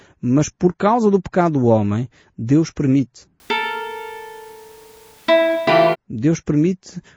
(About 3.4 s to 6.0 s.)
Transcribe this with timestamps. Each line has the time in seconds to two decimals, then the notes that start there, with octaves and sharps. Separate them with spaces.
3.50 A4 A#4
5.28 E4
5.67 E3 A3 E4 F4 G4 B5